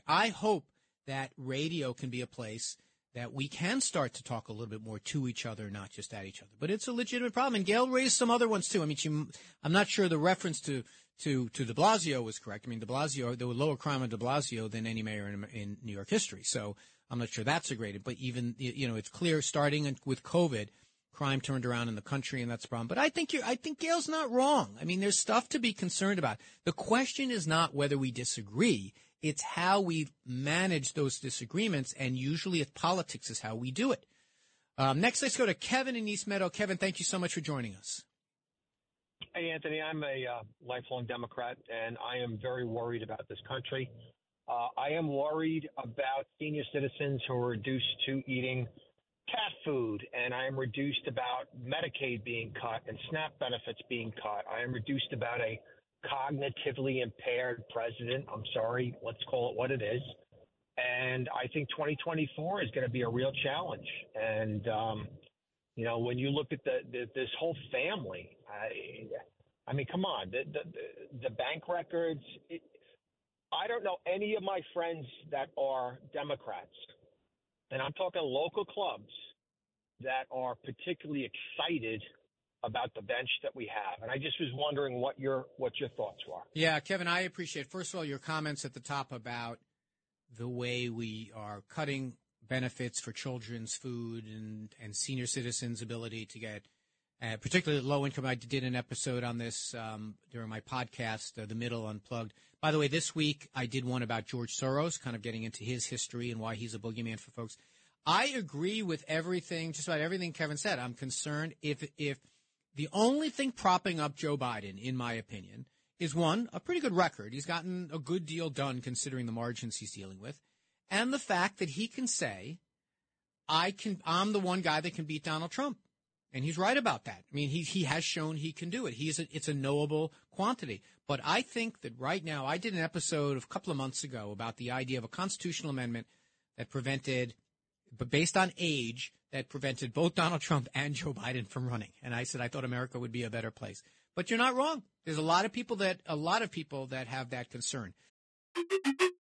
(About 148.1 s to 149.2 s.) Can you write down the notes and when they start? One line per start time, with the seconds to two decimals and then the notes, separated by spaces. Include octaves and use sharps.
148.56 F4
148.70 G4
148.85 C#4
148.99 F#4